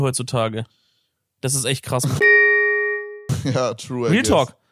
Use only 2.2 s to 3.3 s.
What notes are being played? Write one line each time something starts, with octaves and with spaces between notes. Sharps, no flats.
G#4 A#6 D7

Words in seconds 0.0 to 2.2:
heutzutage. Das ist echt krass.